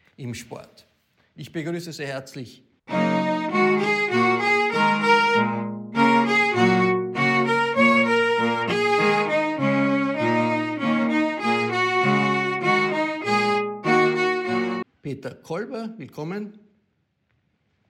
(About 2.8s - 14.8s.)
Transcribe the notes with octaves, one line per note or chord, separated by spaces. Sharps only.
C#3 F#3 A#3 D#4
D#3 G#3 F#4
G#4
A#2 A#3 F#4
G#4
D#3 G#3 A#4
A#4
A#2 G#3
C#3 A#3 A#4
G#4
A#2 F#3 A#3 F#4
C#3 A#3 F#4
A#4
A#2 A#3 C#5
A#4
A#2 A#3
G#4
D#3 G#3
D#4
C#3 G#3 C#4
A#2 A#3 D#4
D#3 A#3 C#4
D#4
A#2 A#3 G#4
F#4
C#3 G#3
D#3 G#3 F#4
D#4
A#2 G#3 G#4
D#3 A#3 F#4
F#4
A#2 F#3 A#3 F#4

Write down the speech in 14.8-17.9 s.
Peter Kolber. Willkommen.